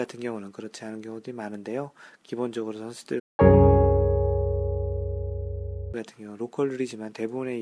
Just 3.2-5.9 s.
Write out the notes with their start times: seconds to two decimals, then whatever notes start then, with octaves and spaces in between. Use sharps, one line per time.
3.39 C2 F#2 G#4 A#4 C#5 G#5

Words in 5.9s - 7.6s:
같은 경우 는 로컬 룰이지만 대부분의